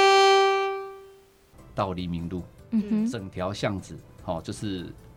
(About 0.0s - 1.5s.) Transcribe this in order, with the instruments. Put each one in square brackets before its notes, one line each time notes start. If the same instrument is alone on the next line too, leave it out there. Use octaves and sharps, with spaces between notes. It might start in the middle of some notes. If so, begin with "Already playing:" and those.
Already playing: [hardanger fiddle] G4